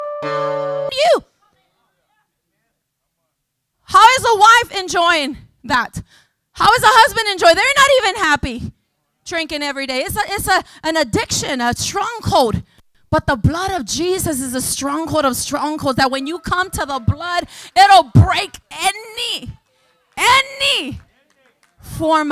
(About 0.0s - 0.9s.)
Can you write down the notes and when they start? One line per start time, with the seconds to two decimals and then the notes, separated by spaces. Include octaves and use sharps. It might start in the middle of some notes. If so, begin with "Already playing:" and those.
Already playing: D5
0.22 D3 C#5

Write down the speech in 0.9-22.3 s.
you. How is a wife enjoying that? How is a husband enjoying? They're not even happy drinking every day. It's a, it's a, an addiction, a stronghold. But the blood of Jesus is a stronghold of strongholds that when you come to the blood, it'll break any, any form